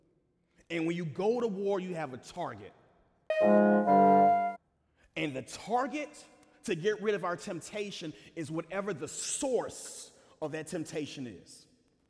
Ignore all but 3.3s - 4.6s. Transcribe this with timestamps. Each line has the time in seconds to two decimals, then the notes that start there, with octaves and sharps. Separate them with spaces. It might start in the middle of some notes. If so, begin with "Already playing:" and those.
Already playing: D#5
3.39 G#2 F3 G#3
3.86 G2 D3 G3 F5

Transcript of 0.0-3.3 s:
And when you go to war, you have a target.